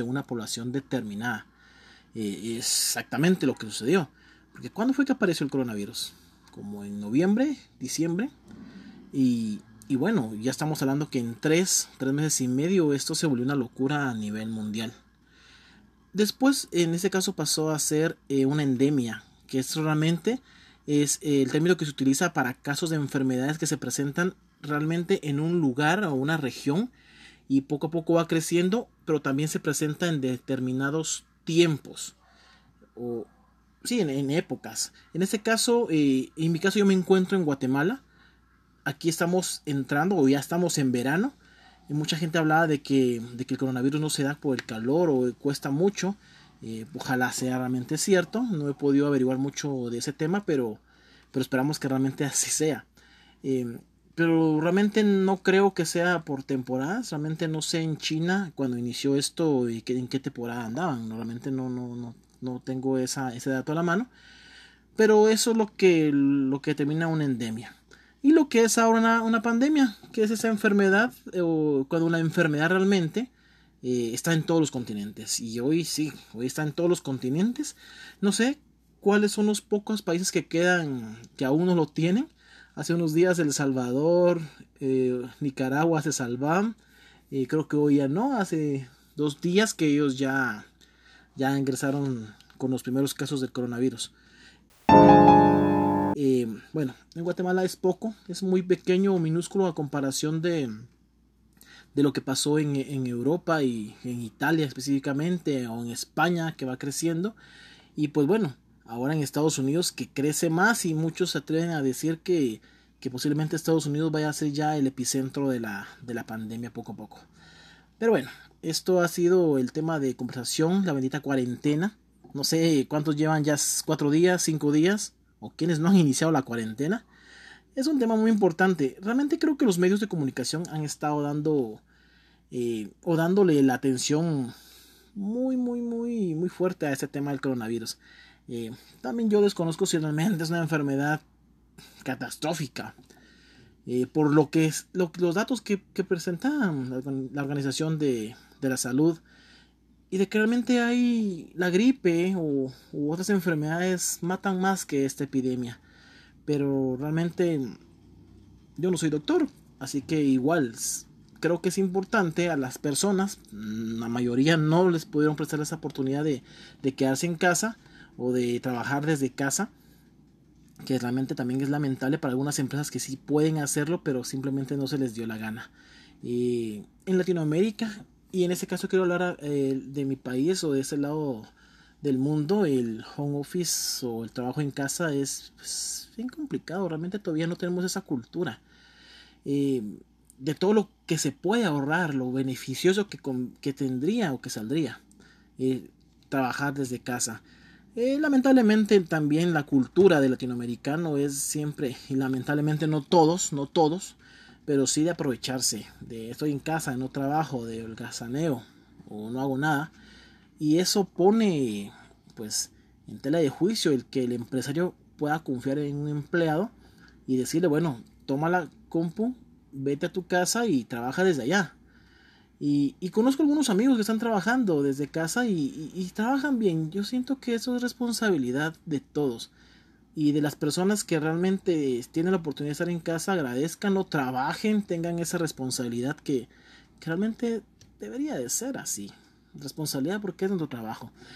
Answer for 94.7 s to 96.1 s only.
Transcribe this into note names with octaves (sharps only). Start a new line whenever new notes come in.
G2 D3 F3 G#3 A5
G#5
G#5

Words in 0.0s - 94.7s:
en una población determinada. Eh, exactamente lo que sucedió. Porque ¿cuándo fue que apareció el coronavirus? Como en noviembre, diciembre. Y, y bueno, ya estamos hablando que en tres, tres meses y medio esto se volvió una locura a nivel mundial. Después, en ese caso, pasó a ser eh, una endemia, que es realmente es el término que se utiliza para casos de enfermedades que se presentan realmente en un lugar o una región y poco a poco va creciendo, pero también se presenta en determinados tiempos o sí, en, épocas. En este caso, eh, en mi caso yo me encuentro en Guatemala. Aquí estamos entrando o ya estamos en verano. Y mucha gente hablaba de que, de que el coronavirus no se da por el calor o cuesta mucho. Eh, ojalá sea realmente cierto. No he podido averiguar mucho de ese tema, pero, pero esperamos que realmente así sea. Eh, pero realmente no creo que sea por temporadas. Realmente no sé en China cuando inició esto y en qué temporada andaban. Realmente no, no, no, no tengo esa, ese dato a la mano. Pero eso es lo que, lo que termina una endemia. Y lo que es ahora una, una pandemia, que es esa enfermedad, o cuando una enfermedad realmente eh, está en todos los continentes. Y hoy sí, hoy está en todos los continentes. No sé cuáles son los pocos países que quedan, que aún no lo tienen. Hace unos días El Salvador, eh, Nicaragua se salvan. Eh, creo que hoy ya no. Hace dos días que ellos ya, ya ingresaron con los primeros casos del coronavirus.